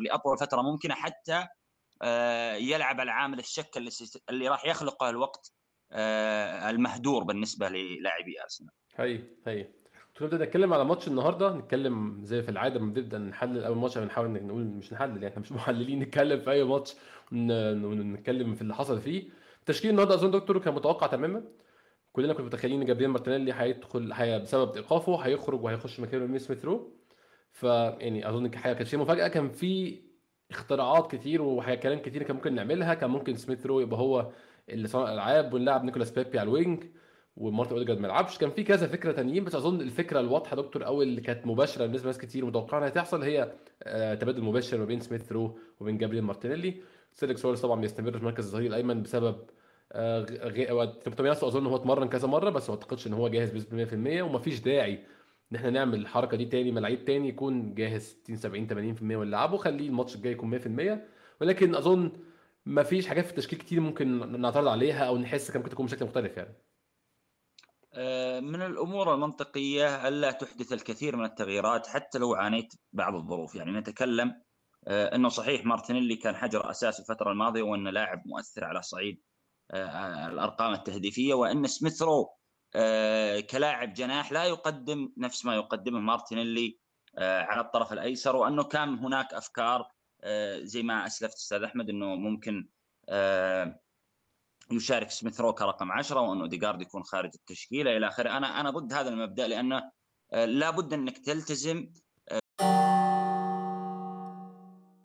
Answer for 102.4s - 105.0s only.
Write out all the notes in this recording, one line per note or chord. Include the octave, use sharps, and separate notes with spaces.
D#3 F#3 G4 D5